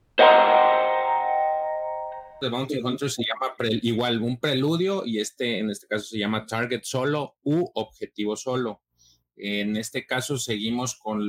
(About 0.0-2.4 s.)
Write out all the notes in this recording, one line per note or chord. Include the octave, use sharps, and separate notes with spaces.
C5 D#5 F#5 G5 A#5 C6